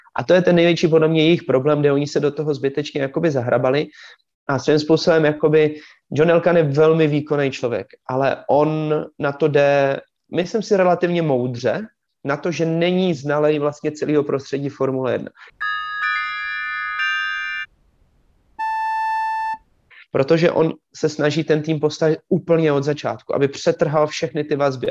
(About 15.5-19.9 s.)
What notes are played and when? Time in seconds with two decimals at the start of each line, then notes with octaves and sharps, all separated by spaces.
15.61 D#6 G#6 A6
16.02 D#6 F#6 A6 D7
16.16 C7
16.99 G6 A6 D7 F7
18.59 A5